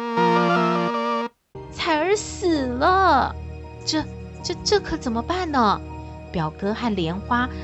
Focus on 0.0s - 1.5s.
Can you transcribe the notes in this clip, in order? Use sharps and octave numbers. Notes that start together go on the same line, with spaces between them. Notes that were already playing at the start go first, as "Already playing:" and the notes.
Already playing: A#3
F3 A#4
D5
F5
A#3 E5
D5
D5